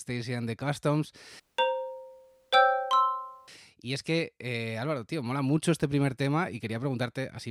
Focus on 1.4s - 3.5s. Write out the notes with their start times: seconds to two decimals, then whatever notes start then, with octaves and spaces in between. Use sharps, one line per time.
1.58 C5 A#5
2.53 C5 C#5 G5 E6 G6
2.91 C6 E6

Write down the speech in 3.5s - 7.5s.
Y es que, eh, Álvaro, tío, mola mucho este primer tema y quería preguntarte, así